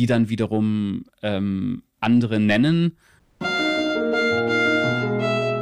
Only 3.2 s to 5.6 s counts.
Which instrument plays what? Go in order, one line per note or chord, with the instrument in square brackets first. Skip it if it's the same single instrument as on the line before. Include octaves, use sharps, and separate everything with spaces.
[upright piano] F#3 [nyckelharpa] F5
[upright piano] D#4
D#4
A#3
[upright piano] A#3 [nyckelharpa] F5
[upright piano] A#2
[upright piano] D#4 [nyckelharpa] F5
[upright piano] D#4
B2
G#3
[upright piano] G#3 [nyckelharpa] E5
[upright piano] G#3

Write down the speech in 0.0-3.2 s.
die dann wiederum ähm, andere nennen.